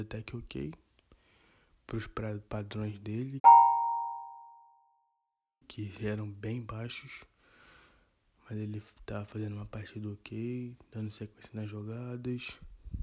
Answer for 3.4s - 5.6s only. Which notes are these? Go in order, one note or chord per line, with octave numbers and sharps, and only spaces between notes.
G5 A#5 B5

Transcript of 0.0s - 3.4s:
até que ok. Para os padrões dele,